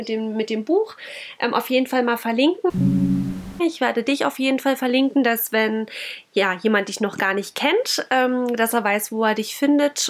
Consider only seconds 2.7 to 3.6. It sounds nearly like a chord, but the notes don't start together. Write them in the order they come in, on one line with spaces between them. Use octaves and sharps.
F#3 C3 C#4 G3